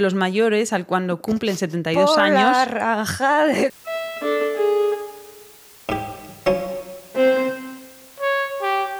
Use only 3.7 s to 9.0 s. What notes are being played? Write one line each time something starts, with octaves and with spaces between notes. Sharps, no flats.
E5
D4 A4
G#4
G#2 G4
F3 F#3 C#4
C4 C5
C#5
G4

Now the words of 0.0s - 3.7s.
los mayores, al cuando cumplen 72 Por la años, raja de